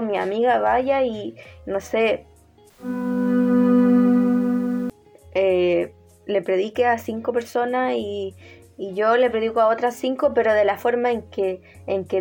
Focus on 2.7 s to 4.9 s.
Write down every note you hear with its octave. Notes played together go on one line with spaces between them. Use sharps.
G3 B3